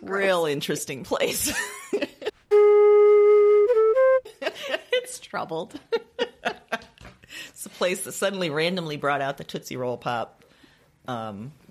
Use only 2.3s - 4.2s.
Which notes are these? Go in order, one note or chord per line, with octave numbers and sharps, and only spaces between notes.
G#4
B4
A4
C5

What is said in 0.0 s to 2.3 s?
real interesting place.